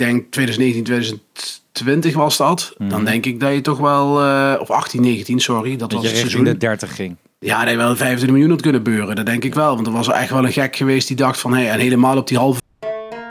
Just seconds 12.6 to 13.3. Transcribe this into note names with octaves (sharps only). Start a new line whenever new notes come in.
A3
A#3